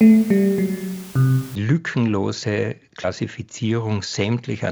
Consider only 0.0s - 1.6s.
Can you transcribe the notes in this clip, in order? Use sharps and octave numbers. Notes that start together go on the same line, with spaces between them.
A3
G3
F#3
C3